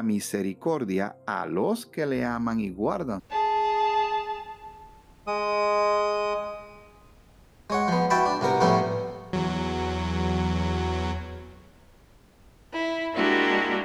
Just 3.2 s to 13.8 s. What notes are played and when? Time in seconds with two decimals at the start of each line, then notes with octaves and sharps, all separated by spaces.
3.30 G#4 A5
5.27 G#3 D#6
7.70 G#3 C#5 F#5
7.88 F3 B3
8.10 E4 F#4 G5 A5 B5
8.26 D4
8.41 C2 C3 B3 A#4
8.61 A2 F3 G3 B3 C#4 E4
9.33 E2 F#3
12.71 E4
13.14 G#3 A#3 D4 E4 F#4 G4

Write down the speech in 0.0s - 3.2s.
misericordia a los que le aman y guardan